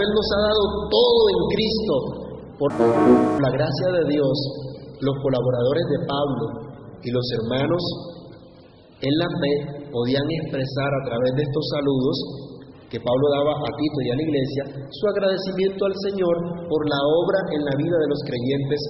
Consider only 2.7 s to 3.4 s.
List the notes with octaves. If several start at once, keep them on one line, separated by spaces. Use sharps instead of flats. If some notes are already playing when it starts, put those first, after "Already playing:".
Already playing: A#1 G#2 D#3
A#2
G#2 D#3 F#3 A3
B2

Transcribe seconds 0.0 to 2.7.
Él nos ha dado todo en Cristo. Por